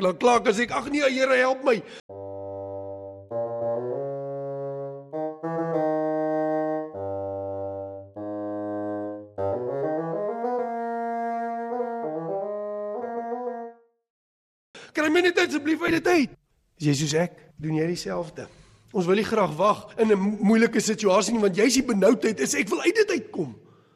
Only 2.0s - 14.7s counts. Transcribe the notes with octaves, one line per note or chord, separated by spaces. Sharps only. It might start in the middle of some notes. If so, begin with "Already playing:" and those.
G2
A#2
A#2
A#2
B2
C#3
D#3
E3
E3
D#3
G2
G#2
G2
B2
C#3
D#3
E3
G#3
A#3
B3
A#3
B3
A#3
D#3
E3
G3
G#3
B3
A#3
A#3
B3
A#3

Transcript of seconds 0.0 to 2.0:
en dan klaar as ek ag nee Here help my.